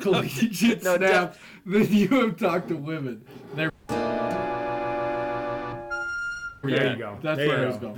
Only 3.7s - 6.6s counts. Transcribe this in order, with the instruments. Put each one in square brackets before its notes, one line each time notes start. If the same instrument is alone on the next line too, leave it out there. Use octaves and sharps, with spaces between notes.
[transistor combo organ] B2 D4 [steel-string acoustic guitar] A3 A#3 D#4 [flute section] F4 D5 G#5
[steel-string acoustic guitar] F#3
[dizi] F6